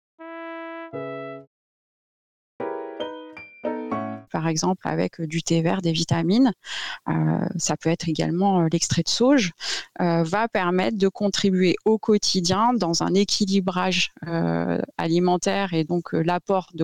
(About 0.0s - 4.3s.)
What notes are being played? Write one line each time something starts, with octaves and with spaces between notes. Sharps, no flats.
E4
C#3 G#4 B4 E5
E4 G4 G#4 A#4 B4 C#5
D#4 B4 G7
D7
B3 D#4 A4
A2 C#4 E5 F#5 C#6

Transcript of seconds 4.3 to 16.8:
par exemple avec du thé vert, des vitamines, euh, ça peut être également euh, l'extrait de sauge, va permettre de contribuer au quotidien dans un équilibrage alimentaire et donc l'apport de